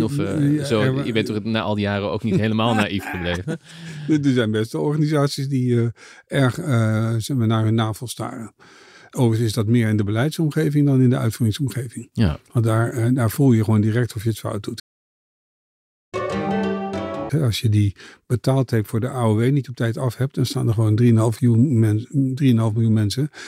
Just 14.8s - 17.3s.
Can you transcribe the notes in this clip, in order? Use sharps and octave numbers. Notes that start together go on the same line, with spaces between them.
F#4 C#5 D5
D#3 G3
A3
G4
C#4 D4 E4
D2